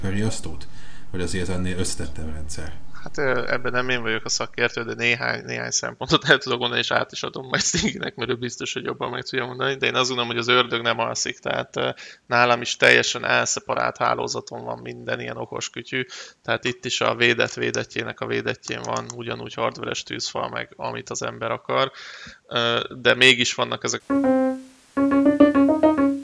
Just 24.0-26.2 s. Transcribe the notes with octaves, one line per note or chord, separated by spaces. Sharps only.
C#4
C4
C#4
C#4
D4
D4
C#4
D#4
D#4
C#4